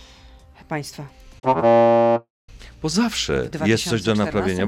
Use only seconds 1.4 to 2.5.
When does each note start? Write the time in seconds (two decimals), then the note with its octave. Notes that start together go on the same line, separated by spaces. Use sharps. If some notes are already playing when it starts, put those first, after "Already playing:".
1.45 C3
1.53 E2
1.61 A#2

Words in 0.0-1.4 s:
państwa.